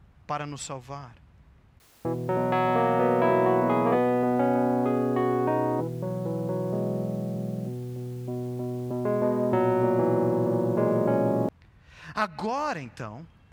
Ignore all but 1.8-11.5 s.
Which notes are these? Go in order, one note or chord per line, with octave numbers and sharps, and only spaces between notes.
B2 E3
F#3
B2
F#3
B2
A#3
B2 B3
E4
B2
F#4
B2
G#4
A#3
B2 B3
B2
C#4
B2
B2 G#4
B2 F#4
B2 D#4
B2 E3
F#3
B2
E3
B2
F#3
B2 G#3
B2
B2
B2
B2
B2
B2
B2
G#3
B2
A#2 F#3
A#2
E3
A#2
A#2
A#2 G#3
A#2 C#4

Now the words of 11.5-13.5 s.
Agora então,